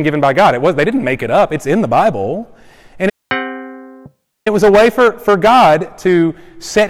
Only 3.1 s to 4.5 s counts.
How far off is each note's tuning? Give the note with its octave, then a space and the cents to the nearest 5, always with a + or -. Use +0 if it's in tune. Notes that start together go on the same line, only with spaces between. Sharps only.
C4 +0 G4 +30 F#5 +0